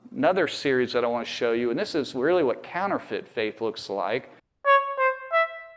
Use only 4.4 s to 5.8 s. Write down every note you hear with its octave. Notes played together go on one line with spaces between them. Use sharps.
C#5
C5
E5